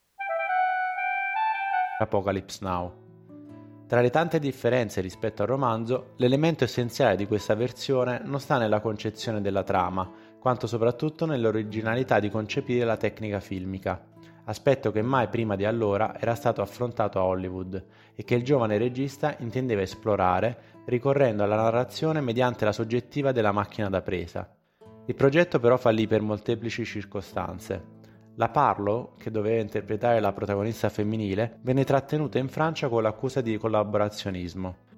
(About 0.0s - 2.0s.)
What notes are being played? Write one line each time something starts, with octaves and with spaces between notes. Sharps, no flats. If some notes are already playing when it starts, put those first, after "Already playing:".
G5
E5
G5
F#5
G5
A5
G5
F#5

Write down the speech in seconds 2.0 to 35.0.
Apocalypse Now. Tra le tante differenze rispetto al romanzo, l'elemento essenziale di questa versione non sta nella concezione della trama, quanto soprattutto nell'originalità di concepire la tecnica filmica, aspetto che mai prima di allora era stato affrontato a Hollywood e che il giovane regista intendeva esplorare ricorrendo alla narrazione mediante la soggettiva della macchina da presa. Il progetto però fallì per molteplici circostanze. La Parlo, che doveva interpretare la protagonista femminile, venne trattenuta in Francia con l'accusa di collaborazionismo.